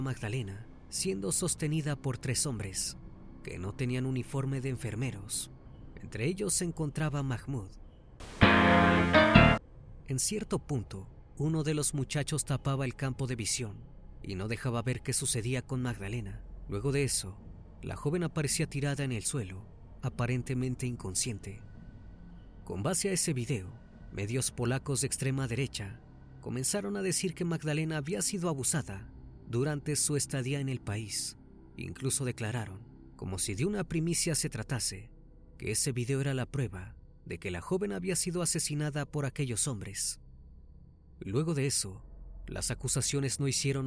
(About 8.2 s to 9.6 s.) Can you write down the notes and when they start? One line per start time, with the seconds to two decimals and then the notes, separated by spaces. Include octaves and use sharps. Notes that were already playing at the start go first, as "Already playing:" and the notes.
8.42 F2 G#2 F3 B4 D5
9.14 A2 D#4 D5
9.35 D#1 E2 F3 E5 F5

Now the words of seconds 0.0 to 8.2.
a Magdalena siendo sostenida por tres hombres que no tenían uniforme de enfermeros. Entre ellos se encontraba Mahmoud.